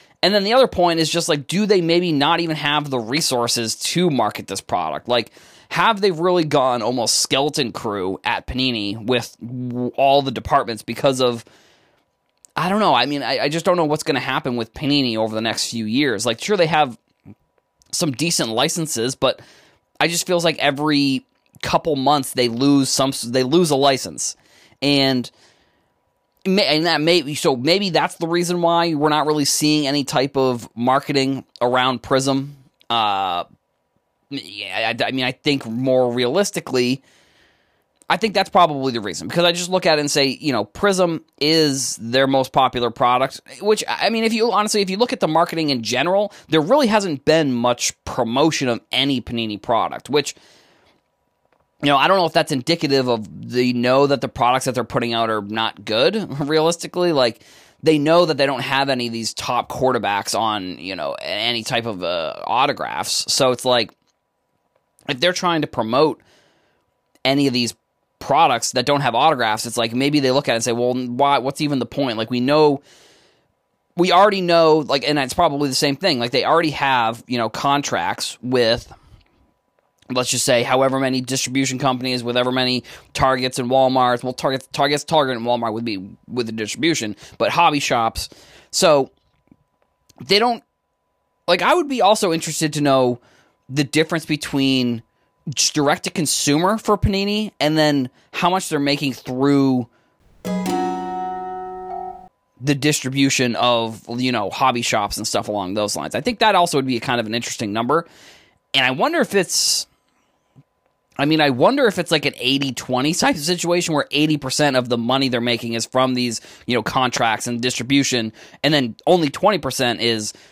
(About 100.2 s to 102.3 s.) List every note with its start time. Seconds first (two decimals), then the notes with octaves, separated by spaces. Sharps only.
100.45 F#3 G#4 B4 D#5
100.66 F#3 C#4 D4 F4 F#4
101.88 F5 G5